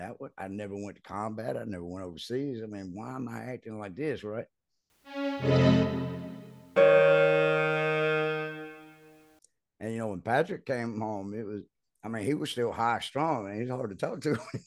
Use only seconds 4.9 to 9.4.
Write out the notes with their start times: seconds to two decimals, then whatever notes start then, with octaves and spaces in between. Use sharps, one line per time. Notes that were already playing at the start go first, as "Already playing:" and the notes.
5.03 C#4
5.37 F2 C3 G#3 A4 D#5 B5
6.76 D#3 C5 C#5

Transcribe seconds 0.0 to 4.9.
I, I never went to combat. I never went overseas. I mean, why am I acting like this, right?